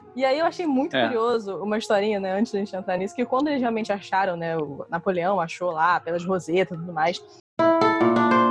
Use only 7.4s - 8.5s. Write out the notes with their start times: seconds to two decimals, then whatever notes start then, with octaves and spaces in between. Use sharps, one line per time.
7.59 E4
7.81 A4
8.01 A#2
8.16 D4
8.31 C5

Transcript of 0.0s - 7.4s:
E aí eu achei muito É. curioso uma historinha, né, antes da gente entrar nisso, que quando eles realmente acharam, né, o Napoleão achou lá pelas rosetas e tudo mais,